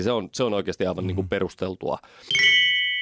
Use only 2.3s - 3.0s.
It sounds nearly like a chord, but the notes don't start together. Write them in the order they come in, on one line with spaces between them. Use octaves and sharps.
G7 C#7 B6 F#7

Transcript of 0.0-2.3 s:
Se on, se on oikeasti aivan mm-hmm. niin kuin perusteltua.